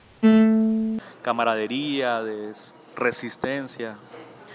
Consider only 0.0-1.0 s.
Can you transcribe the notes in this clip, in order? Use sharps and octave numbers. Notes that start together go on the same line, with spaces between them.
A3